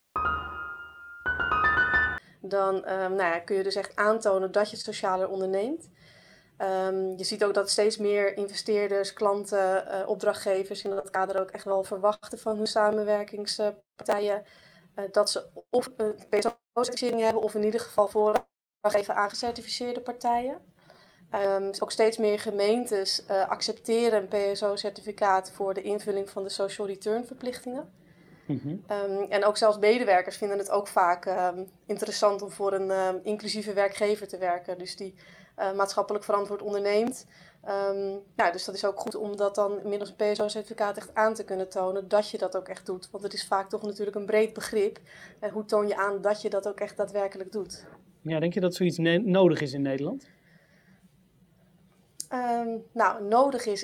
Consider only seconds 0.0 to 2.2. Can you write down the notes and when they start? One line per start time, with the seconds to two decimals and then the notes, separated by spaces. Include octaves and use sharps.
0.16 D#6
0.25 F6
1.26 F#6
1.40 F6
1.52 D#6
1.64 A6
1.77 F#6
1.94 A6